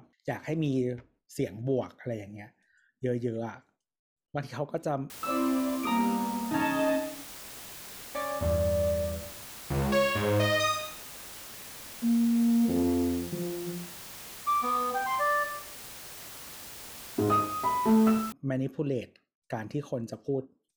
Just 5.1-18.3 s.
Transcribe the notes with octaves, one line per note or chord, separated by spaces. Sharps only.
C4 E4 D5 E6
G3 A#3 B3 A#5 D#6 D7
C#4 D#4 D#5 A5
C#4 D5
E2 G2 D5
C#2
C#5
G#2
D#5
D#6
A#3
F2
F3
D6
B3
G5
C6
D5
G#2
D#6
B5
A3
E6